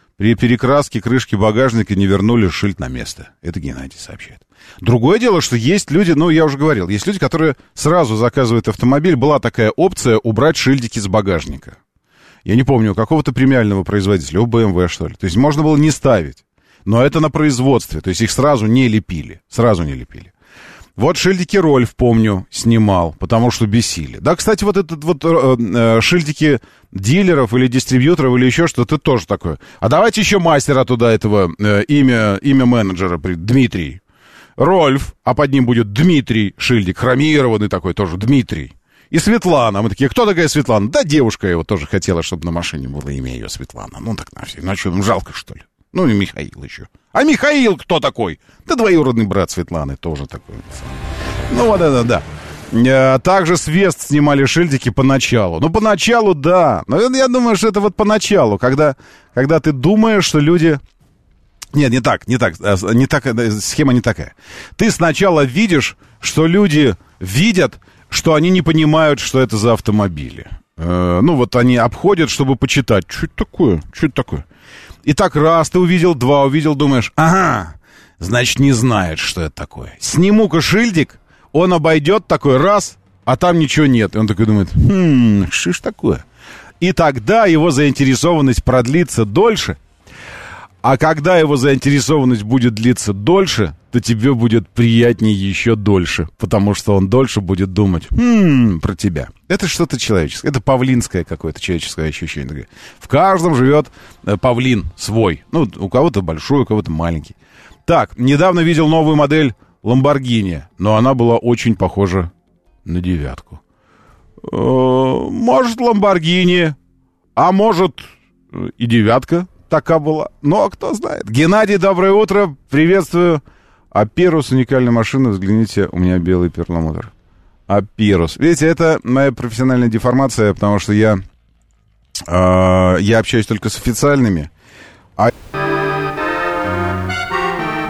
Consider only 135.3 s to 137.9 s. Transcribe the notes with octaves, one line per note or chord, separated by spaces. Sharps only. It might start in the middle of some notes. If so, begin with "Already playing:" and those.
D3 G3 E4 G4 D#6
F3 D#4 F4 A4 D#5
F#2
F5 F#5 F#6
F3 F#4 G4 A#5
D#3 A3 G5